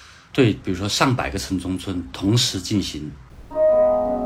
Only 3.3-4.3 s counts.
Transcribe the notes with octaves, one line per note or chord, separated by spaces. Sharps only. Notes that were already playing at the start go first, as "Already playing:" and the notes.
D#4 F4 D#5
G#3 B3
F#2 B2 E5 F#5